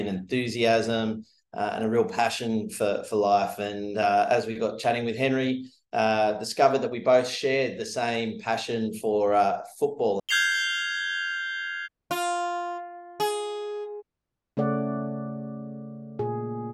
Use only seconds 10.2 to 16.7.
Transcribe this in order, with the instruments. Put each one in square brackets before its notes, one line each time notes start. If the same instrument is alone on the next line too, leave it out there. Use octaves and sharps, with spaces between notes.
[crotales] F6 G6 G#6 C7 F7 G7
[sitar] F4
G#4
[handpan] C#3 A3 C#5 D5 F#5
A#2 G#4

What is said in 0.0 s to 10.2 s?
and enthusiasm uh, and a real passion for, for life. And uh, as we got chatting with Henry, uh, discovered that we both shared the same passion for uh, football